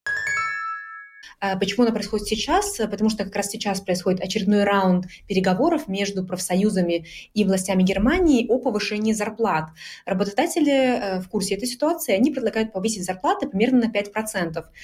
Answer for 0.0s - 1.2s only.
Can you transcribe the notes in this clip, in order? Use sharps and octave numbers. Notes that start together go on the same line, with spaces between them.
G#6
A6
C#7
E6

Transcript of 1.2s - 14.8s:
Э, почему она происходит сейчас? Потому что как раз сейчас происходит очередной раунд переговоров между профсоюзами и властями Германии о повышении зарплат. Работодатели э, в курсе этой ситуации, они предлагают повысить зарплаты примерно на 5%.